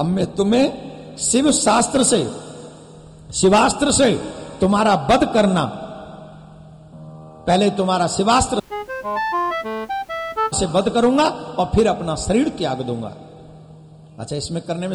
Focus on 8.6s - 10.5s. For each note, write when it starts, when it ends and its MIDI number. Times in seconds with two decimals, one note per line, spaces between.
8.71 8.82 68
8.88 9.00 72
9.03 9.16 56
9.16 9.32 81
9.32 9.50 65
9.51 9.61 76
9.64 9.84 57
9.90 10.01 79
10.09 10.31 76
10.36 10.46 69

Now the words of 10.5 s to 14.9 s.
से वध करूँगा और फिर अपना शरीर त्याग दूँगा। अच्छा इसमें करने में